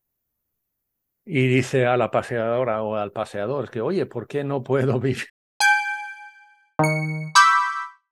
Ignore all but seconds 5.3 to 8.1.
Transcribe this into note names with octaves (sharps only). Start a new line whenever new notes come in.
G#5 G6 D7
D#3 C#7
B5 C#6 D6 E6 G6 B6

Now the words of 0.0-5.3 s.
Y dice a la paseadora o al paseador que, oye, ¿por qué no puedo